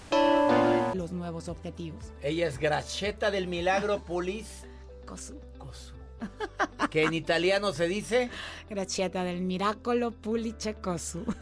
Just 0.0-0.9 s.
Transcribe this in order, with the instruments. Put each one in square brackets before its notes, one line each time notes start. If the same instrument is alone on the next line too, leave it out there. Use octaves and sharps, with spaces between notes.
[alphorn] D4 [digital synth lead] E4 [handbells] C#5 A5 B5
[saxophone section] A#2 B3 [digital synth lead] F4